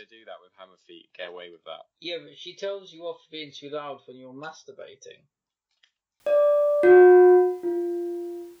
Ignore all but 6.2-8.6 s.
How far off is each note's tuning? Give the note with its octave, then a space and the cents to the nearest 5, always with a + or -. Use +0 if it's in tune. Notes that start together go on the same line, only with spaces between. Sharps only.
D5 -5
F#4 -40
F4 -10